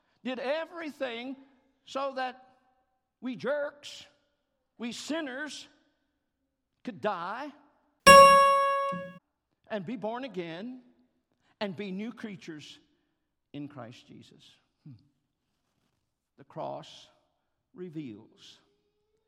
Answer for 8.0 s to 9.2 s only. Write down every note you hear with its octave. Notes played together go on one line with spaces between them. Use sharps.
C#5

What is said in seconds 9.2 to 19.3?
and be born again and be new creatures in Christ Jesus. Hmm. The cross reveals